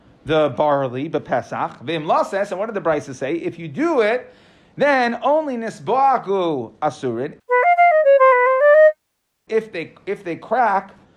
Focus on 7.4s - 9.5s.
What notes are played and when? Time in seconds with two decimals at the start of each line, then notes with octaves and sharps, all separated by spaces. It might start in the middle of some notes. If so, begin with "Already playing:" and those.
7.49 B4
7.63 F5
7.76 F5
7.91 D#5
8.04 C#5
8.18 C5
8.32 B4
8.46 C5
8.60 D5
8.74 D#5